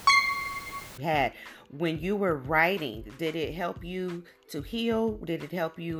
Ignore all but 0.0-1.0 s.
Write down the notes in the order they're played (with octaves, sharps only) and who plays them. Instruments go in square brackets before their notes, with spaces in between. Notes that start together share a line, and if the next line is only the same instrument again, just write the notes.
[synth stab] C#6 C7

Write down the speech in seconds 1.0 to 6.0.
had when you were writing. Did it help you to heal? Did it help you